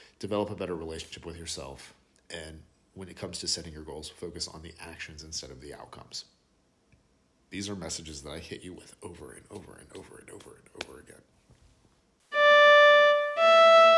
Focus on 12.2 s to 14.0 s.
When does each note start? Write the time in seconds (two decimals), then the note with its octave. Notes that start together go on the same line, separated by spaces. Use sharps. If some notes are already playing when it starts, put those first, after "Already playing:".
12.35 D5
13.39 E5